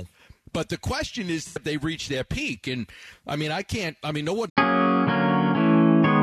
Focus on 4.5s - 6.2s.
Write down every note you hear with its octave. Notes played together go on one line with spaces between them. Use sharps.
F#3 A#3 C#4 G#4
D3 F#3 A#3 C#4
E3 A3 C#4
D#3 G#3 B3 C#5